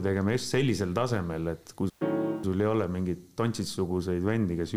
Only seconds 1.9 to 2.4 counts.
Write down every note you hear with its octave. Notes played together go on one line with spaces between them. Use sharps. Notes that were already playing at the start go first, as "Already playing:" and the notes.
A2 D#3 F#3 C#4